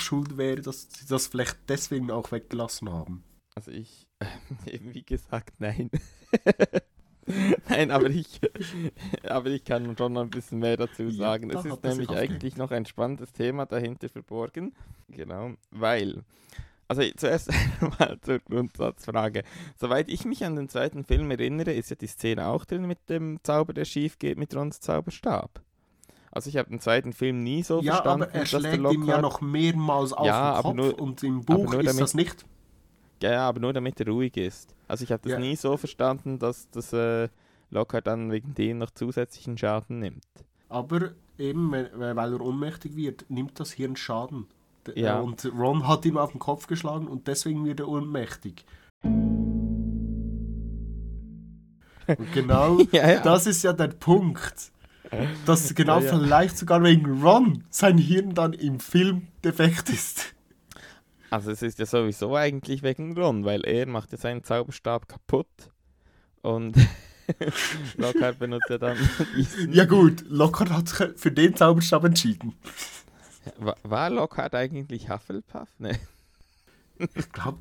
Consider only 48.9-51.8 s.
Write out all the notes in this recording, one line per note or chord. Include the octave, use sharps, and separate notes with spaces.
A1 A3 A#3 C#4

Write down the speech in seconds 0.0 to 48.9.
schuld wäre, dass sie das vielleicht deswegen auch weggelassen haben. Also ich, wie gesagt, nein. nein, aber ich, aber ich kann schon noch ein bisschen mehr dazu sagen. Ja, es ist nämlich eigentlich noch ein spannendes Thema dahinter verborgen. Genau, weil, also zuerst einmal zur Grundsatzfrage. Soweit ich mich an den zweiten Film erinnere, ist ja die Szene auch drin mit dem Zauber, der schief geht, mit Rons Zauberstab. Also ich habe den zweiten Film nie so ja, verstanden. Ja, aber er schlägt ihm ja noch mehrmals auf ja, den Kopf nur, und im Buch ist damit, das nicht. Ja, aber nur damit er ruhig ist. Also ich habe das ja. nie so verstanden, dass das äh, Lockhart dann wegen dem noch zusätzlichen Schaden nimmt. Aber eben, weil er ohnmächtig wird, nimmt das Hirn Schaden. Ja. Und Ron hat ihm auf den Kopf geschlagen und deswegen wird er ohnmächtig.